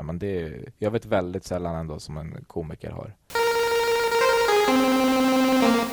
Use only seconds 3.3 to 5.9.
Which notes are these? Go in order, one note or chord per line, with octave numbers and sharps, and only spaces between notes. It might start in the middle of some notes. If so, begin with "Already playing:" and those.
A#4
A#4
C5
A#4
G#4
C4
A#3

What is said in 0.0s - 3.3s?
Men det är, jag vet väldigt sällan ändå som en komiker har.